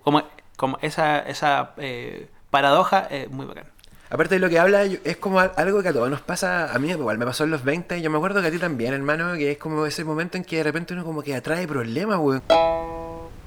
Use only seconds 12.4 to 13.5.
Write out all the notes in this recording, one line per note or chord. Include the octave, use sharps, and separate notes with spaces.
E3 F3 E5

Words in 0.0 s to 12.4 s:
Como, como esa, esa eh, paradoja es muy bacán. Aparte de lo que habla, es como al- algo que a todos nos pasa, a mí igual me pasó en los 20, yo me acuerdo que a ti también, hermano, que es como ese momento en que de repente uno como que atrae problemas, weón,